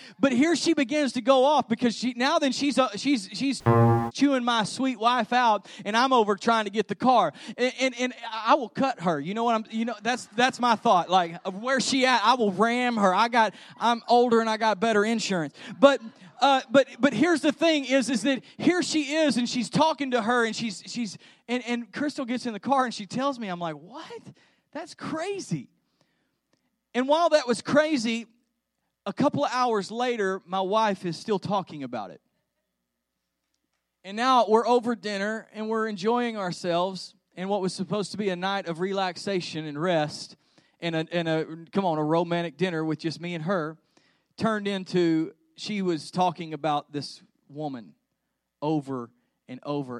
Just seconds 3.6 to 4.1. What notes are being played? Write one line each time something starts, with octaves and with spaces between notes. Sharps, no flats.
A#2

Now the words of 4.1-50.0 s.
chewing my sweet wife out and i'm over trying to get the car. And, and and i will cut her. You know what i'm you know that's that's my thought. Like where she at i will ram her. I got i'm older and i got better insurance. But uh, but but here's the thing is is that here she is and she's talking to her and she's she's and, and Crystal gets in the car and she tells me I'm like what? That's crazy. And while that was crazy a couple of hours later my wife is still talking about it. And now we're over dinner and we're enjoying ourselves in what was supposed to be a night of relaxation and rest and a, and a come on a romantic dinner with just me and her turned into she was talking about this woman over and over.